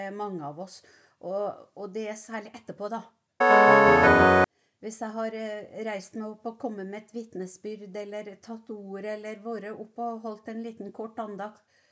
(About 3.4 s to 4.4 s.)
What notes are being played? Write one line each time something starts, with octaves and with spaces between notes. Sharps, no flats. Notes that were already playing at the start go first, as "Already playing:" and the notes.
Already playing: B3 A4 C#5
G#3
C#3
E2
F#2 B4 D#5
F#3